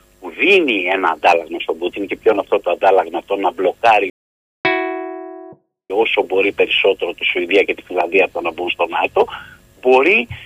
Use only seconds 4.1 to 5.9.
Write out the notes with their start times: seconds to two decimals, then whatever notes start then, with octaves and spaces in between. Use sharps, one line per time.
4.65 E4 F#4